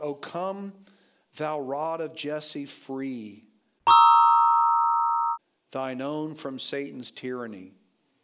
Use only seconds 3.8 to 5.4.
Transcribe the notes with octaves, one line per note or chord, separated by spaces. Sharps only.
A#5 C#6 D#6 E6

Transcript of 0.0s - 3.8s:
O come, thou rod of Jesse, free